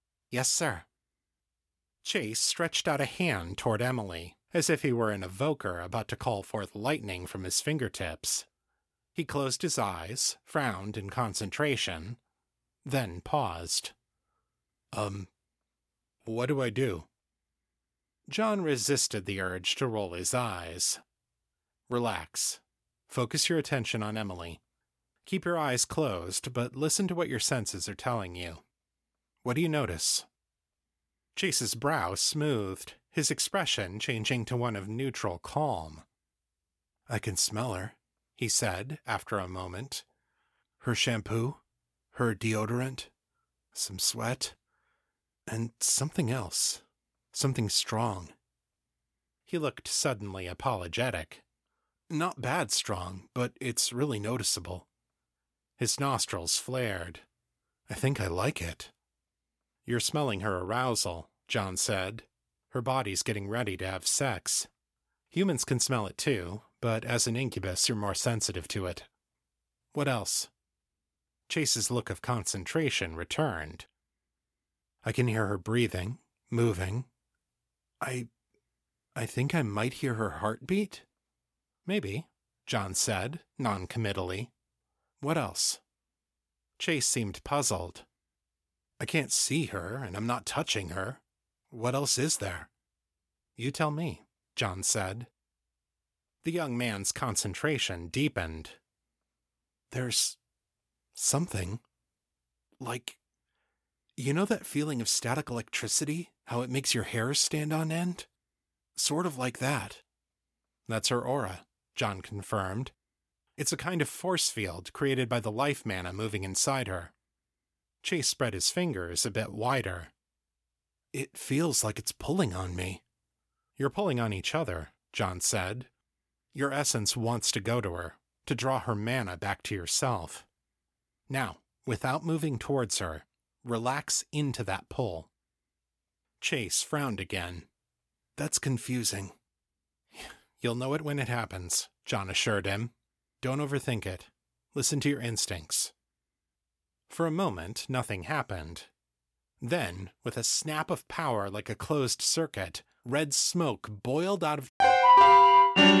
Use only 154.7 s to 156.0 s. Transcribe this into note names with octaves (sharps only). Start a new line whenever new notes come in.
C5 F#5 G5
B5
G4 F5
F#3 G3 D4 F7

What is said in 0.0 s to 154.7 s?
Yes, sir. Chase stretched out a hand toward Emily, as if he were an evoker about to call forth lightning from his fingertips. He closed his eyes, frowned in concentration, then paused. Um, what do I do? John resisted the urge to roll his eyes. Relax. Focus your attention on Emily. Keep your eyes closed, but listen to what your senses are telling you. What do you notice? Chase's brow smoothed, his expression changing to one of neutral calm. I can smell her, he said after a moment. Her shampoo, her deodorant, some sweat, and something else. Something strong. He looked suddenly apologetic. Not bad strong, but it's really noticeable. His nostrils flared. I think I like it. You're smelling her arousal, John said. Her body's getting ready to have sex. Humans can smell it too, but as an incubus, you're more sensitive to it. What else? Chase's look of concentration returned. I can hear her breathing, moving. I. I think I might hear her heartbeat? Maybe, John said, noncommittally. What else? Chase seemed puzzled. I can't see her, and I'm not touching her. What else is there? You tell me, John said. The young man's concentration deepened. There's something. Like, you know that feeling of static electricity? How it makes your hair stand on end? Sort of like that. That's her aura, John confirmed. It's a kind of force field created by the life mana moving inside her. Chase spread his fingers a bit wider. It feels like it's pulling on me. You're pulling on each other, John said. Your essence wants to go to her, to draw her mana back to yourself. Now, without moving towards her, relax into that pull. Chase frowned again. That's confusing. You'll know it when it happens, John assured him. Don't overthink it. Listen to your instincts. For a moment, nothing happened. Then, with a snap of power like a closed circuit, red smoke boiled out of